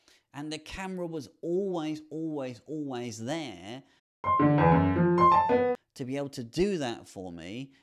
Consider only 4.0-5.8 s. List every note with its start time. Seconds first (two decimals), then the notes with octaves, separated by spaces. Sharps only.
4.24 C6
4.39 D3
4.58 E2
4.72 F#2
4.96 F3
5.18 C6
5.32 A5
5.49 B3